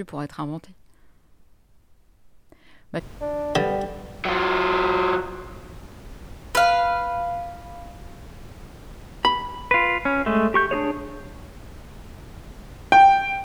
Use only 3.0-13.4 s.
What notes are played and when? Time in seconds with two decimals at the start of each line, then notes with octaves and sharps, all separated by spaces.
3.21 D4
3.55 D3 G3 B3
4.25 F#3 F4
6.55 B4 F5
9.25 B5
9.71 F4 B4
10.05 C#4
10.26 G#3 A3
10.54 G4 C#6 G6
10.71 D4 F#4 G#4 C#5
12.92 G5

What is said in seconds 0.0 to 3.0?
pour être inventé. Ma